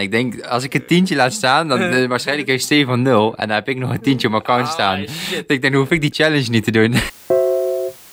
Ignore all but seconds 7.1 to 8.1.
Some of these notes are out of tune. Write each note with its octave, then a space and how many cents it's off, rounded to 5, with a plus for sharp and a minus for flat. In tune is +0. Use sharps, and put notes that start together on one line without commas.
F#4 +0 C5 +10 E5 +0